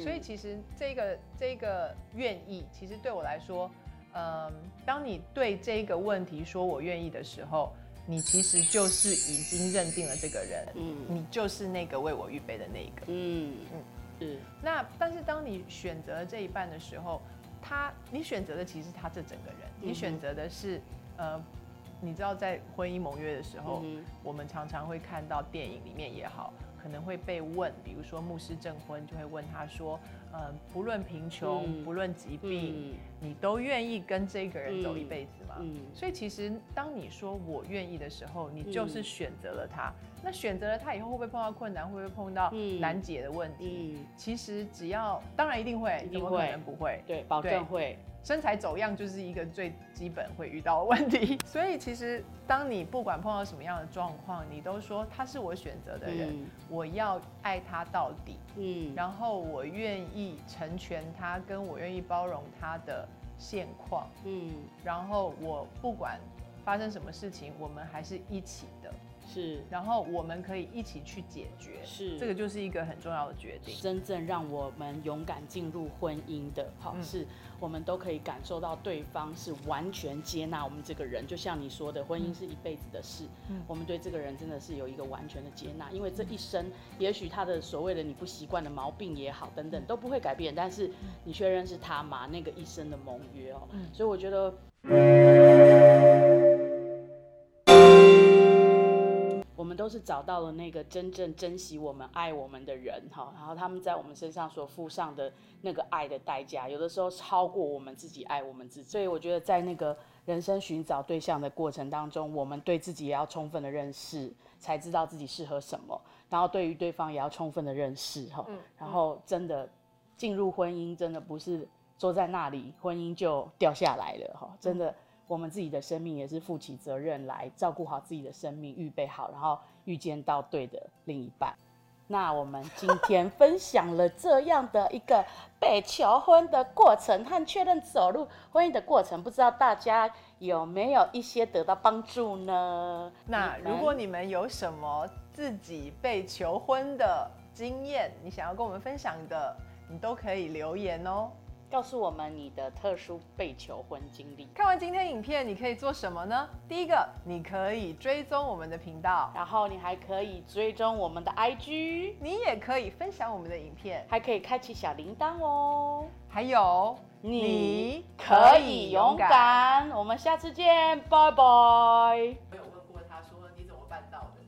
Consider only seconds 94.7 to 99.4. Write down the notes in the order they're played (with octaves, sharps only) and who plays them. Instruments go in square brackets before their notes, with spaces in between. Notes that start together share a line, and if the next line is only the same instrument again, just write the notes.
[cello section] C#3 [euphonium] F4 [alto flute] D5
[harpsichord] F3 G3 A#3 C4 G4